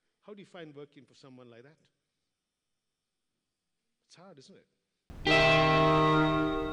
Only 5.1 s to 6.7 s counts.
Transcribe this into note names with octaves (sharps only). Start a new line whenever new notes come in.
D#3 G4 E5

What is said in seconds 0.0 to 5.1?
How do you find working for someone like that? It's hard, isn't it?